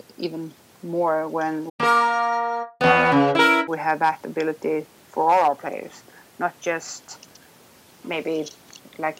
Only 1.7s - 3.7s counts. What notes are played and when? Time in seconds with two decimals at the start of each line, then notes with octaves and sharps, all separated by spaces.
1.80 A#3 A#4
2.81 E2 B3
3.12 C#3
3.35 E4 A#4